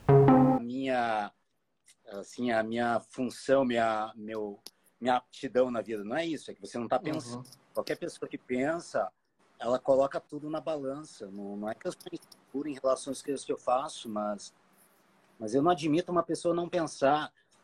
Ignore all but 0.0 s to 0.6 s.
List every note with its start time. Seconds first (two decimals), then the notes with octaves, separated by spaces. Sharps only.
0.09 C#3
0.28 C4